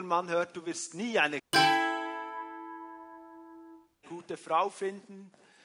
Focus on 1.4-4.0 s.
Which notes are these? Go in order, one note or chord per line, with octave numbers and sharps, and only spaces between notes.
E4 A4 G5 G6 F#7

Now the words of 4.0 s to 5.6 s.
gute Frau finden.